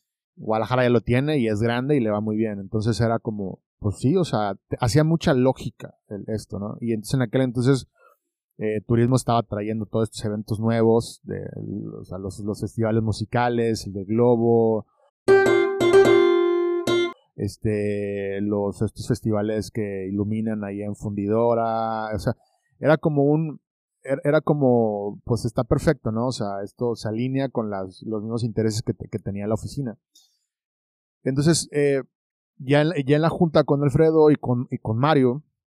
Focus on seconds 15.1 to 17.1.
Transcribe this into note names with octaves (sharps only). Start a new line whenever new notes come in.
G4
F4
F4
G4
F4
F4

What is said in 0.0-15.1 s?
Guadalajara ya lo tiene y es grande y le va muy bien. Entonces era como, pues sí, o sea, hacía mucha lógica el, esto, ¿no? Y entonces en aquel entonces eh, turismo estaba trayendo todos estos eventos nuevos, de, los, los, festivales musicales, el de Globo,